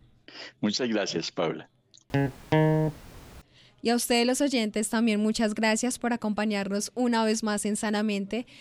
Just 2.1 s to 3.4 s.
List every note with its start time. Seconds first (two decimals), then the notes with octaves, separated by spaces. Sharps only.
2.14 C#3
2.52 D#3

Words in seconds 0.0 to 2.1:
Muchas gracias, Paula.